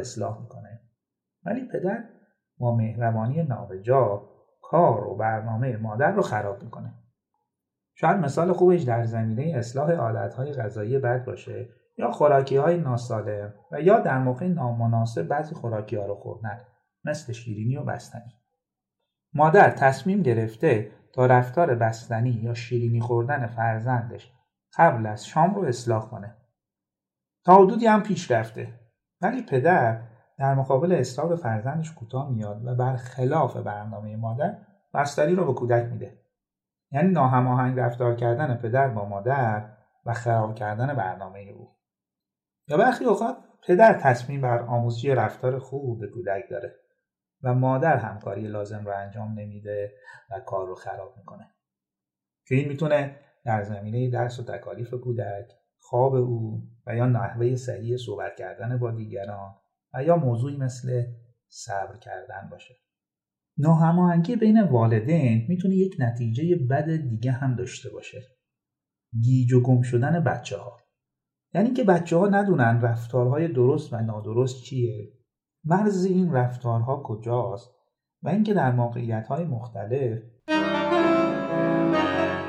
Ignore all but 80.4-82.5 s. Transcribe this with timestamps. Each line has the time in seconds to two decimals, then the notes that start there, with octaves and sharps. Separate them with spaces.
80.50 G2 E3 G3 D#4
80.74 D4
80.91 F4
80.97 D2 C#3 E3 G3 E4
81.44 D2 C#3 E3 G3
81.92 F#2 C#3 F#3 D#4
82.15 E4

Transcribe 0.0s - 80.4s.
اصلاح می‌کنه. ولی پدر با مهربانی نابجا کار و برنامه مادر رو خراب می‌کنه. شاید مثال خوبش در زمینه اصلاح عادتهای غذایی بد باشه یا خوراکی های ناسالم و یا در موقع نامناسب بعضی خوراکی ها رو خوردن مثل شیرینی و بستنی. مادر تصمیم گرفته تا رفتار بستنی یا شیرینی خوردن فرزندش قبل از شام رو اصلاح کنه. تا حدودی هم پیش رفته. ولی پدر در مقابل اصلاح فرزندش کوتاه میاد و برخلاف برنامه مادر بستری رو به کودک میده. یعنی ناهماهنگ رفتار کردن پدر با مادر و خراب کردن برنامه او. یا برخی اوقات پدر تصمیم بر آموزشی رفتار خوب به کودک داره و مادر همکاری لازم رو انجام نمیده و کار رو خراب می‌کنه. که این می‌تونه در زمینه درس و تکالیف کودک خواب او و یا نحوه صحیح صحبت کردن با دیگران و یا موضوعی مثل صبر کردن باشه. ناهماهنگی بین والدین می‌تونه یک نتیجه بد دیگه هم داشته باشه. گیج و گم شدن بچه ها یعنی که بچه ها ندونن رفتارهای درست و نادرست چیه. مرز این رفتارها کجاست و اینکه در موقعیت های مختلف